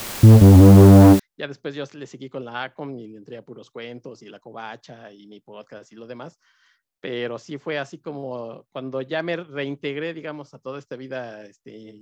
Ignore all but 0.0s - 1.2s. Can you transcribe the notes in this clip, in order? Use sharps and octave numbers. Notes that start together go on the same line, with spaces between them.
A2
G2
F#2
G2